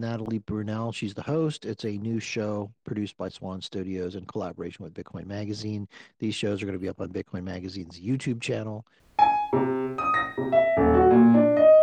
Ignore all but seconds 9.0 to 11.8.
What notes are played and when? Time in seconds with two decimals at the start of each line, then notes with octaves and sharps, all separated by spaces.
9.19 G#5
9.53 C3
9.98 D#6
10.14 A#6
10.38 C3
10.52 E5
10.77 D#1
10.94 F#4
11.10 A#2
11.34 D4
11.57 D#5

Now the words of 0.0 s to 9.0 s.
Natalie Brunell. She's the host. It's a new show produced by Swan Studios in collaboration with Bitcoin Magazine. These shows are going to be up on Bitcoin Magazine's YouTube channel.